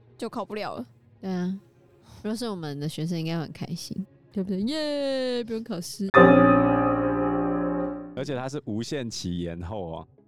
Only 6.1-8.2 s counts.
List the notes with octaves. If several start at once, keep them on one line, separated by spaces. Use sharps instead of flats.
A#1 C4 C#4 G4 D#6 A6